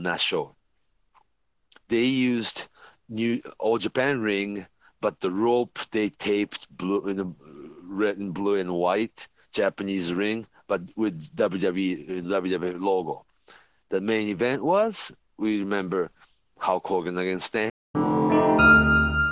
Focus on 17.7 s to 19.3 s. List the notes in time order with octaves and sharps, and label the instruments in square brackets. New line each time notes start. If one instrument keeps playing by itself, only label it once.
[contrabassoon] F1 [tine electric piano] D3
[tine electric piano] A3 D#4 G4
[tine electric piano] D2 D#6 [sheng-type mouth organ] F6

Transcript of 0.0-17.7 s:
that show. They used new All Japan ring, but the rope they taped blue in the red and blue and white Japanese ring, but with WWE WWE logo the main event was we remember Hulk Hogan against Stan